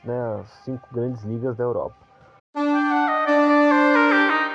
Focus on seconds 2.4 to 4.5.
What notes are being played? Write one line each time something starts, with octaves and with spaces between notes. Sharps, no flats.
D4
G5
F#5
D#5
D4 D5
D5
C5
A#4
G4
D#4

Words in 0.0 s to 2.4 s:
né? As cinco grandes ligas da Europa.